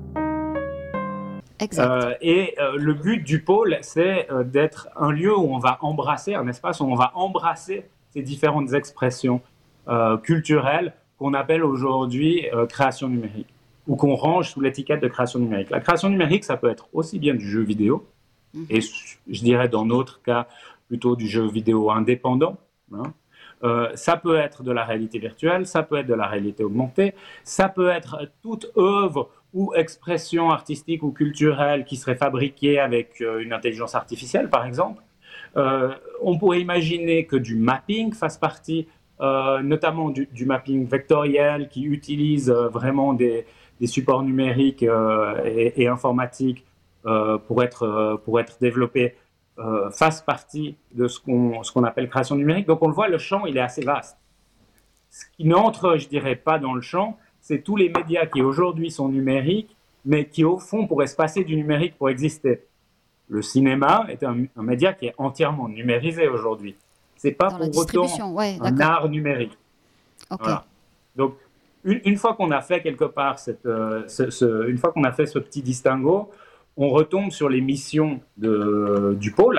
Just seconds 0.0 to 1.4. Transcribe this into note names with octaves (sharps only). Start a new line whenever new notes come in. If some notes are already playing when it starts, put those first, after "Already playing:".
Already playing: D#2 C#3 G3 C4
D#4
C#5
G2 D#3 G3 C5